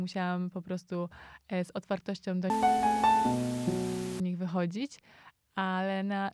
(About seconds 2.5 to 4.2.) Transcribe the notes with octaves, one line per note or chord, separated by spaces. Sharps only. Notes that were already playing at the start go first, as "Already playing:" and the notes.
Already playing: A3 C4 A5
F#5
A3 G#5
A5
B2
F#3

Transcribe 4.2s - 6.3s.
nich wychodzić, ale na,